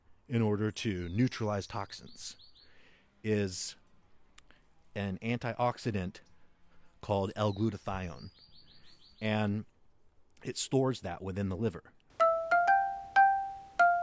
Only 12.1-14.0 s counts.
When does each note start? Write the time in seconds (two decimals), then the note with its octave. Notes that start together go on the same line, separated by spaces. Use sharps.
12.20 E5 E6
12.51 F5 F6
12.68 G5 G6
13.16 G5 G6
13.79 F5 F6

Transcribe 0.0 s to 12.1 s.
in order to neutralize toxins is an antioxidant called L-glutathione. And it stores that within the liver.